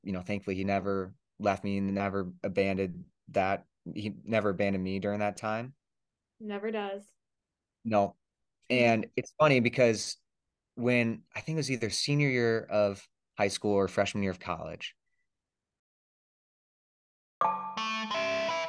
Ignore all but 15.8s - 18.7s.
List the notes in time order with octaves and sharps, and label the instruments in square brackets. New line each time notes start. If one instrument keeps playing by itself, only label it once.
[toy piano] A5 D6
[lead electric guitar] A3
G#3 E5
B4 E5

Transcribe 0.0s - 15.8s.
you know, thankfully, He never left me and never abandoned that. He never abandoned me during that time. Never does. No, and it's funny because when I think it was either senior year of high school or freshman year of college,